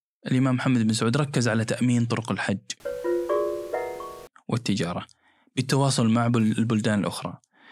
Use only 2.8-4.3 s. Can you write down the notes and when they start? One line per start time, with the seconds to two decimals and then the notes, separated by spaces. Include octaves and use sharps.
2.85 B4 C#5
3.04 F4 B4 C5
3.29 F#4 G#4 A#4 D5 C#6 D6
3.73 A#4 B4 D#5 E5 F#5 A#5
4.00 C#6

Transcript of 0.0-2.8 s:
الإمام محمد بن سعود ركز على تأمين طرق الحج